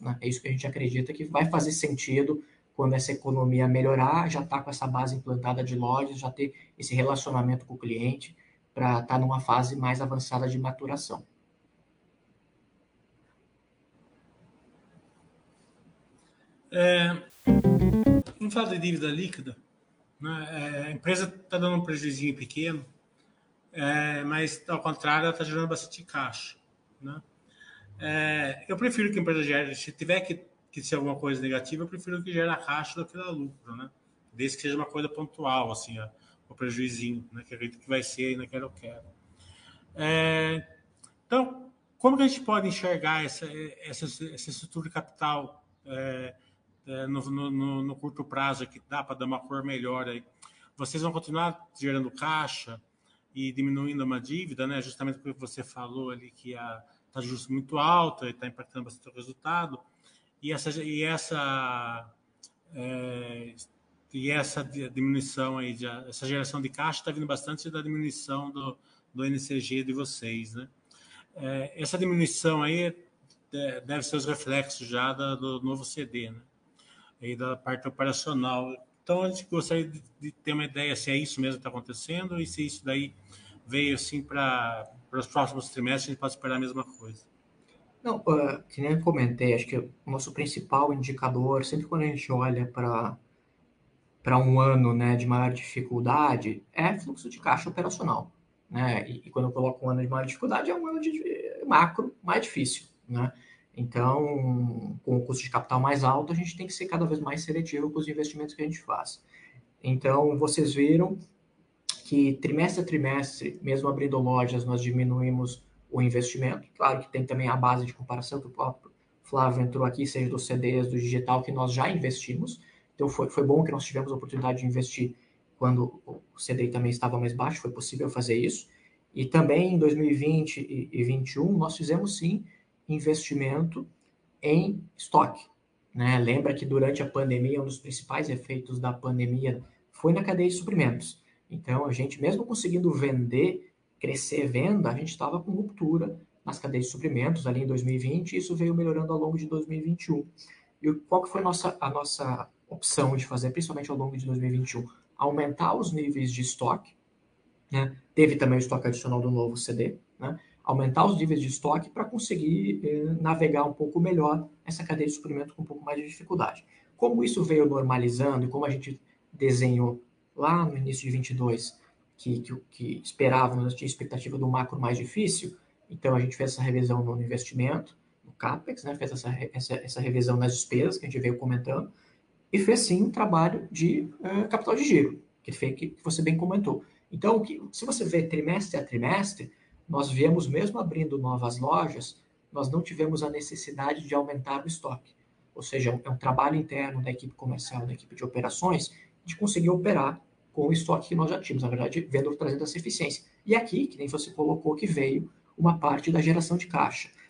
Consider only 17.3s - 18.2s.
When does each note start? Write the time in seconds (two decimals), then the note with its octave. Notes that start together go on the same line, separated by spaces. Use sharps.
17.47 C#2 G3 A#3 C4
17.64 C3 F3 G3
17.79 C2 F#3
17.93 A3
18.06 F#1 C2 G#2 C#4